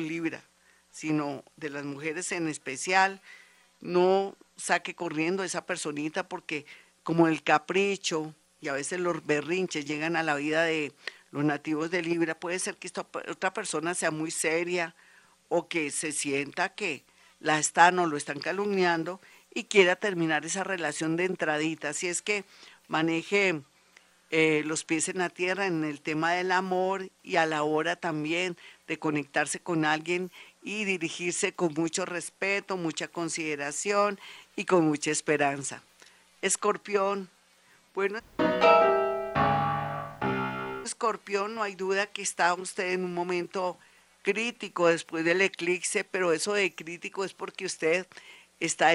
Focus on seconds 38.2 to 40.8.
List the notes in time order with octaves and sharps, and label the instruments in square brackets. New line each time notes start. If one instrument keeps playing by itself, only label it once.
[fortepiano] F#3 B3 D#4
[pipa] G#3 A#4 E5
[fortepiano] G4
G#1 D2 C#6
C2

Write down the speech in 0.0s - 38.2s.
Libra, sino de las mujeres en especial. No saque corriendo a esa personita porque como el capricho, y a veces los berrinches llegan a la vida de los nativos de Libra, puede ser que esta otra persona sea muy seria o que se sienta que la están o lo están calumniando y quiera terminar esa relación de entradita. Así es que maneje eh, los pies en la tierra en el tema del amor y a la hora también de conectarse con alguien y dirigirse con mucho respeto, mucha consideración y con mucha esperanza. Escorpión, bueno,